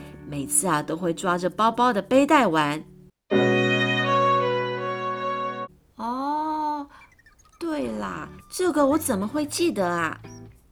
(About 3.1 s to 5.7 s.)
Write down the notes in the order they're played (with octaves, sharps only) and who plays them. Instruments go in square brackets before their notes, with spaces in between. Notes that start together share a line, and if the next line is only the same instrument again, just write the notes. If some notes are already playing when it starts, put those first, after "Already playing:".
[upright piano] B2 G#3 C#4 F#4 [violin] D#5
[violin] C#5
B4
C#5
C#5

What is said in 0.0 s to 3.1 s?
每次啊都会抓着包包的背带玩。